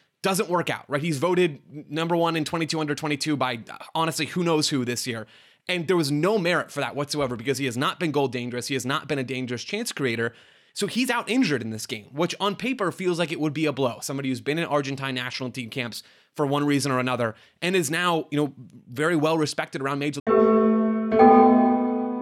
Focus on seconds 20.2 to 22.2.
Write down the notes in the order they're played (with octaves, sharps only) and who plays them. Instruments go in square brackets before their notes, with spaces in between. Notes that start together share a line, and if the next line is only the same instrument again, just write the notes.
[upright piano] A3 [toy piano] G4 B4 E5
[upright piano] A3
[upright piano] B3 [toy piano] F#4 A4 D#5 G5